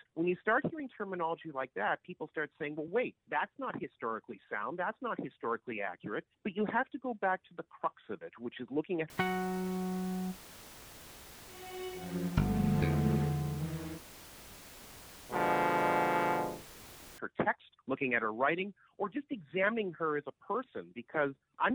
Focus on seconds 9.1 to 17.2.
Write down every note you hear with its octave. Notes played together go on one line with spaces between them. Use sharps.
F#3 F#4 F#5
F#4 F#5
F#2 F3
G1 D3 F3 G#3 A3
E2
D#3 E3
B2 D3 F3 G#3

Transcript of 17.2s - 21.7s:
her text, looking at her writing, or just examining her as a person, because I'm